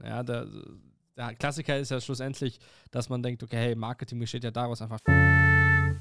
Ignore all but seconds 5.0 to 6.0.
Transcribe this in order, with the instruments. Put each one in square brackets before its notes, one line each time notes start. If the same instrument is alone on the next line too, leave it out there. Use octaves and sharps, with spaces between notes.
[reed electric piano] F2 C#3 [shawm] A4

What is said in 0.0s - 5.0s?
Ja, der, der Klassiker ist ja schlussendlich, dass man denkt, okay, hey, Marketing besteht ja daraus, einfach